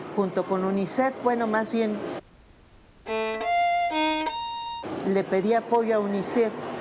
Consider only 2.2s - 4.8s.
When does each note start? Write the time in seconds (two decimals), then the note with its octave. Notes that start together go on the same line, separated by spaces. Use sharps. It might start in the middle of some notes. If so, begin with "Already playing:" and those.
3.06 A3
3.43 F5
3.92 D#4
4.29 A#5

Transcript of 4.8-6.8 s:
le pedí apoyo a UNICEF